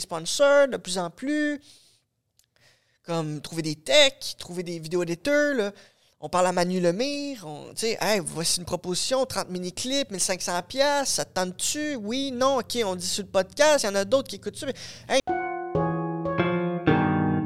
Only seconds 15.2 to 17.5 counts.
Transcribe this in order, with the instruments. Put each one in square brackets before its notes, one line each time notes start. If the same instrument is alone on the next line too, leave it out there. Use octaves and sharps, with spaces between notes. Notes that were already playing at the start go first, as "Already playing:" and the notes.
[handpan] F4 F#5
E3 G#4 C#5
C#5
[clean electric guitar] F3
[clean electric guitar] G2 B2 D#3 [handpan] D#4 G#4 A#4